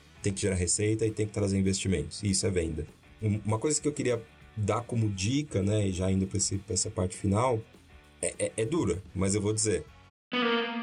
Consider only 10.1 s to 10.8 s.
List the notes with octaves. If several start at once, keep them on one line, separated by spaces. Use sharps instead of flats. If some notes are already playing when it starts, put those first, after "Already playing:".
B3
A#3